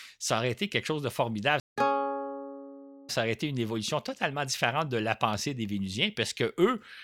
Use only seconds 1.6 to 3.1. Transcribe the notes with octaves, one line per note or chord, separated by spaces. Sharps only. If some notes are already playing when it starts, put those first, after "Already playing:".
C#4 G#4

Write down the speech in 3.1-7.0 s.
Ça aurait été une évolution totalement différente de la pensée des Vénusiens, parce que eux,